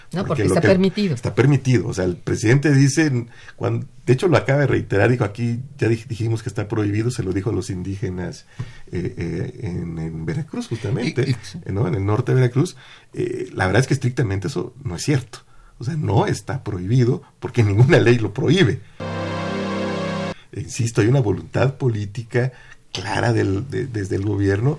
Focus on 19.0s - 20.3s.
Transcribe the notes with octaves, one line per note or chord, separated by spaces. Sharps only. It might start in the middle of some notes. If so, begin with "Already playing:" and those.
Already playing: G2 E3 G3 A#3 C5 C#5
C#5